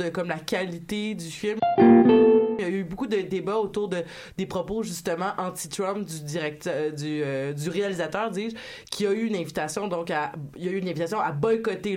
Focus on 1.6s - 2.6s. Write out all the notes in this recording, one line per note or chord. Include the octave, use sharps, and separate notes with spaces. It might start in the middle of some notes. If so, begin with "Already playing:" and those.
F5
A#3 F4 G4
B3 A4